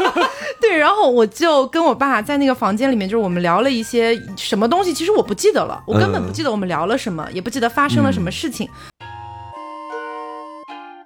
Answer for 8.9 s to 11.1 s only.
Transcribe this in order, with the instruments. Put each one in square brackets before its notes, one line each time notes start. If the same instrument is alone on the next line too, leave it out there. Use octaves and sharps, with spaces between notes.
[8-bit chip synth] F2 A2 [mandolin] F4 C5 G#5 [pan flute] A#5
[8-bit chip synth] D#4 D5 [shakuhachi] C6
[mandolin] A#4 F#5
[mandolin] D4 F4 G5 [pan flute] G#5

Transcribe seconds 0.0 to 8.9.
对，然然后我就跟我爸在那个房间里面，就是我们聊了一些什么东西，其实我不记得了，我根本不记得我们聊了什么，也不记得发生了什么事情。